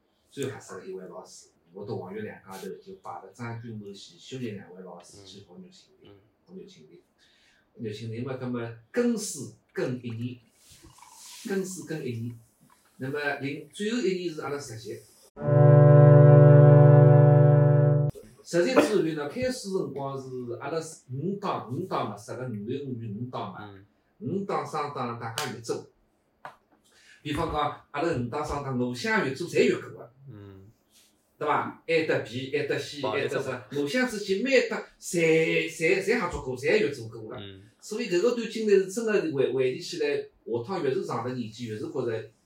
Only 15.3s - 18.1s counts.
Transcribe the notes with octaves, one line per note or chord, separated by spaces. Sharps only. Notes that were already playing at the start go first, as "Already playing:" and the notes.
B2 D3